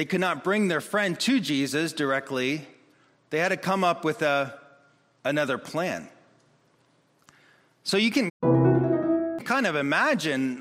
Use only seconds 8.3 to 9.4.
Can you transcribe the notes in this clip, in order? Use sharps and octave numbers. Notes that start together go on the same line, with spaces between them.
E2 C3 E3 B4
A#4
F#4
F4
E4
D#4
E4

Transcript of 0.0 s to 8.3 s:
could not bring their friend to Jesus directly, they had to come up with a, another plan. So you can